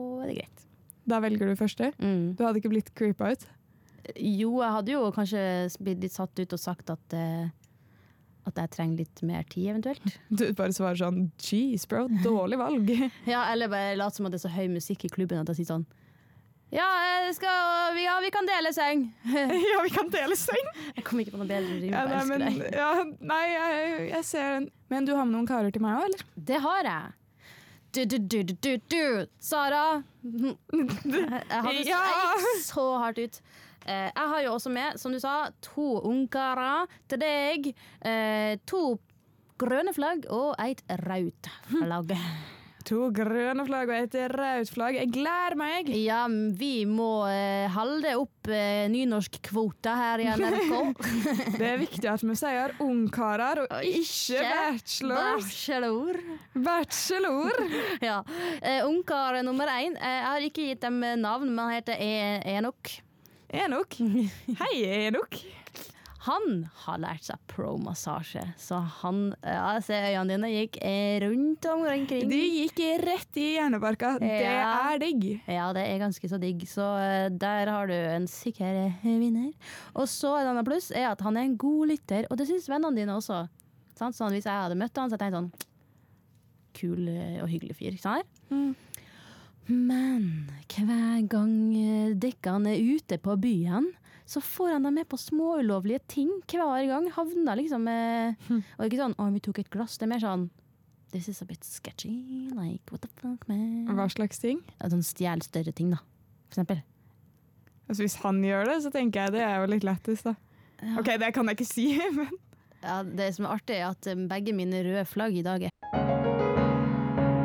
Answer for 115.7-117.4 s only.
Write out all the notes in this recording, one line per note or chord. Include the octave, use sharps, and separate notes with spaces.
G#5
D#2 C#3 G#3 C#4 D#5 F#5
C#5 F5
A#4 C#5
G#4 B4
D#2 C#3 G#3 C#4
D#2 C#3 G#3 C#4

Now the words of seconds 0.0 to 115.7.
er det greit. Da velger du første. Mm. Du hadde ikke blitt creepa ut. Jo, jeg hadde jo kanskje blitt litt satt ut og sagt at At jeg trenger litt mer tid, eventuelt. Du bare svarer sånn Jeez, bro, dårlig valg. Ja, Eller bare late som at det er så høy musikk i klubben at jeg sier sånn Ja, jeg skal, ja vi kan dele seng! ja, vi kan dele seng. Jeg kom ikke på noe bedre rim. Ja, nei, men, ja, nei jeg, jeg ser den. Men du har med noen karer til meg òg, eller? Det har jeg. Du, du, du, du, du, du. Sara! Jeg, hadde, Ja. jeg gikk så hardt ut. Eh, jeg har jo også med, som du sa, to ungkarer til deg. Eh, to grønne flagg og et rødt flagg. To grønne flagg og et rødt flagg. Jeg gleder meg! Ja, vi må eh, holde opp eh, nynorskkvota her i NRK. Det er viktig at vi sier ungkarer og ikke bachelors. Bachelor. Bachelor! Ja. Eh, Ungkar nummer én. Eh, jeg har ikke gitt dem navn, men han heter E- Enok. Enok. Hei, Enok. Han har lært seg pro-massasje, så han ja, se øynene dine gikk eh, rundt omkring. De gikk rett i hjernebarka. Det er digg. Ja, det er ganske så digg, så eh, der har du en sikker eh, vinner. Og så et annet pluss er at han er en god lytter, og det syns vennene dine også. Sånn, hvis jeg hadde møtt han, så hadde jeg tenkt sånn Kul eh, og hyggelig fyr. Ikke sant? Men hver gang eh, dekkene er ute på byen, så får han dem med på småulovlige ting hver gang. Havner liksom med Og ikke sånn 'Å, vi tok et glass'. Det er mer sånn This is a bit sketchy. Like, what the fuck, man? Hva slags ting? Ja, Sånn stjel større ting, da. For eksempel. Altså, hvis han gjør det, så tenker jeg det er jo litt lættis, da. Ok, det kan jeg ikke si, men Ja, det som er artig, er at eh, begge mine røde flagg i dag er